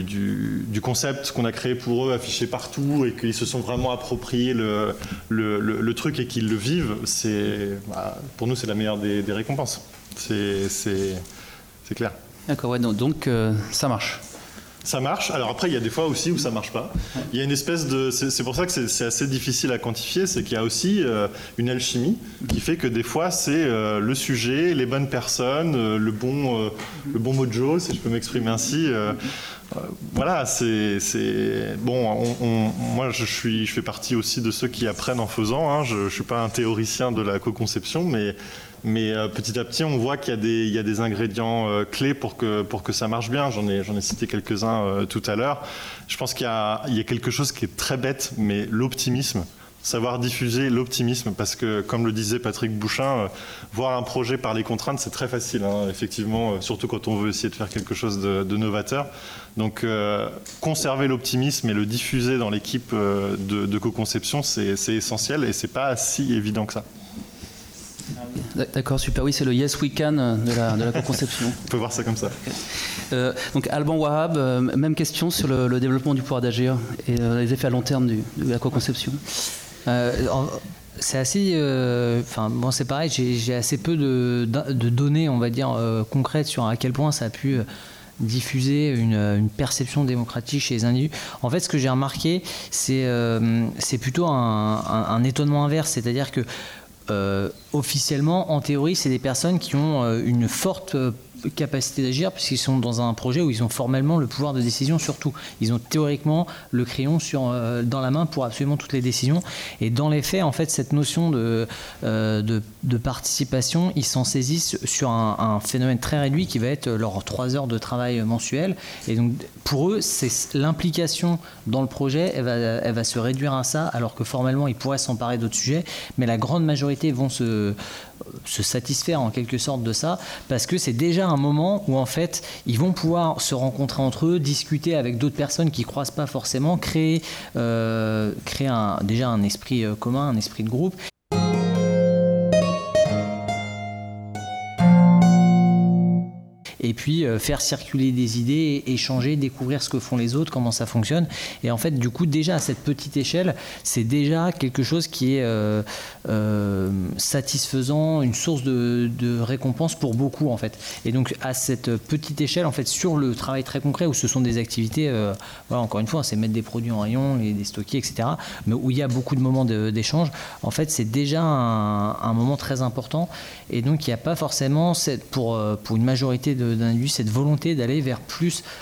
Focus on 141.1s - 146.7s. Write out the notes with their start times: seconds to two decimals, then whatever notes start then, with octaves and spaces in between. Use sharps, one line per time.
141.32 G#2 F3 G#4
141.54 A#4
141.75 C5
142.53 D#5
142.62 C#5
142.95 D#5
143.05 G#2 D#3 F5
143.48 F5
144.35 F#5
144.78 A#2 F3 F5
145.22 F#5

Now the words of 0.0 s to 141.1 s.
concept qu'on a créé pour eux affiché partout et qu'ils se sont vraiment appropriés le, truc et qu'ils le vivent, c'est, bah, pour nous c'est la meilleure des, récompenses. C'est clair. D'accord, ouais, donc ça marche ça marche. Alors après, il y a des fois aussi où ça marche pas. Il y a une espèce de. C'est pour ça que c'est assez difficile à quantifier, c'est qu'il y a aussi euh, une alchimie qui fait que des fois c'est euh, le sujet, les bonnes personnes, euh, le bon, le bon mojo, si je peux m'exprimer ainsi. voilà, c'est bon. moi, je suis, je fais partie aussi de ceux qui apprennent en faisant. Hein. Je, ne suis pas un théoricien de la co-conception, mais mais euh, petit à petit, on voit qu'il y, a des ingrédients euh, clés pour que, pour que ça marche bien. J'en ai, ai cité quelques-uns euh, tout à l'heure. Je pense qu'il y, a quelque chose qui est très bête, mais l'optimisme. Savoir diffuser l'optimisme, parce que, comme le disait Patrick Bouchin, voir un projet par les contraintes, c'est très facile, hein, effectivement, surtout quand on veut essayer de faire quelque chose de, novateur. Donc, conserver l'optimisme et le diffuser dans l'équipe de, de co-conception, c'est essentiel et c'est pas si évident que ça. D'accord, super. Oui, c'est le Yes We Can de la, de la conception On peut voir ça comme ça. Euh, donc, Alban Wahab, euh, même question sur le, développement du pouvoir d'agir et euh, les effets à long terme de la co-conception. c'est assez. Enfin, bon, c'est pareil, j'ai assez peu de, de, données, on va dire, concrètes sur à quel point ça a pu diffuser une, une, perception démocratique chez les individus. En fait, ce que j'ai remarqué, c'est c'est plutôt un, un, étonnement inverse, c'est-à-dire que euh, officiellement, en théorie, c'est des personnes qui ont euh, une forte euh, capacité d'agir puisqu'ils sont dans un projet où ils ont formellement le pouvoir de décision sur tout. Ils ont théoriquement le crayon sur, euh, dans la main pour absolument toutes les décisions. Et dans les faits, en fait, cette notion de, euh, de, participation, ils s'en saisissent sur un, phénomène très réduit qui va être leurs trois heures de travail mensuel. Et donc, pour eux, c'est l'implication dans le projet, elle va, elle va se réduire à ça, alors que formellement, ils pourraient s'emparer d'autres sujets. Mais la grande majorité vont se se satisfaire en quelque sorte de ça, parce que c'est déjà un moment où en fait ils vont pouvoir se rencontrer entre eux, discuter avec d'autres personnes qui croisent pas forcément, créer, euh, créer un, déjà un esprit euh, commun, un esprit de groupe,